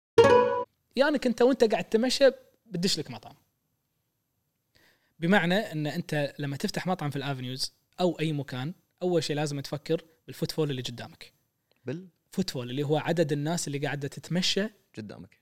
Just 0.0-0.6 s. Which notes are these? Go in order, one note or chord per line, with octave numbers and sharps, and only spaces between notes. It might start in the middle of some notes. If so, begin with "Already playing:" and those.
A#4
C#4
B4